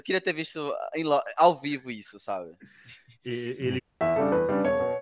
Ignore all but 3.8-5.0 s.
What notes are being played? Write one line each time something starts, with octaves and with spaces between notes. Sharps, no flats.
E2 E5
C#3 G3 D4 A4
E2 B4
C#3 G3 D4
E1 C#5
B2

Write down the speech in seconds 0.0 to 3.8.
eu queria ter visto em, ao vivo isso, sabe? Ele